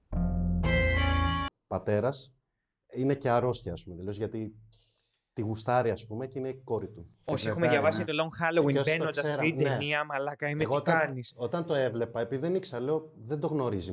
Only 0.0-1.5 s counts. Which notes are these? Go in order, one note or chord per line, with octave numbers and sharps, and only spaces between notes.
E1 F3
A1 E2 E3 C5 B6
C#4 D5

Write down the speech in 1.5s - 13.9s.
πατέρας, είναι και αρρώστια, ας πούμε. Τελείως, γιατί τη γουστάρει, ας πούμε, και είναι η κόρη του. Όσοι έχουμε διαβάσει το Long Halloween μπαίνοντας αυτή την ναι. ταινία, μαλάκα είμαι τι κάνεις; Όταν το έβλεπα, επειδή δεν ήξερα, λέω δεν το γνωρίζει